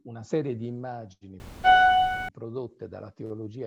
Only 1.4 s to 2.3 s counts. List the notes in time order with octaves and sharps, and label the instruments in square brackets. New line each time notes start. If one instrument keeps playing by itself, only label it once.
[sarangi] F#5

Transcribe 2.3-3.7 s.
prodotte dalla teologia